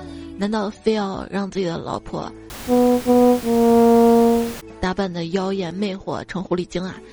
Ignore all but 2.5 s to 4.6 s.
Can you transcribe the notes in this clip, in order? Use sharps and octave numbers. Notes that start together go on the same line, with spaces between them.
B3
B3
A#3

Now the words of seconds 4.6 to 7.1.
打扮的妖艳魅惑，成狐狸精啊！